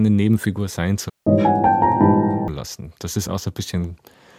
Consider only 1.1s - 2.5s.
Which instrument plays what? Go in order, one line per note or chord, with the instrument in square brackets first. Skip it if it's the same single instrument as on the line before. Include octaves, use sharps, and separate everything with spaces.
[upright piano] G#2 E3 G3 C#5 D#5
F#5 G#5
G5 A5
G#5 A#5
G#2 E3 G3 A5 B5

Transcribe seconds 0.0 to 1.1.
eine Nebenfigur sein zu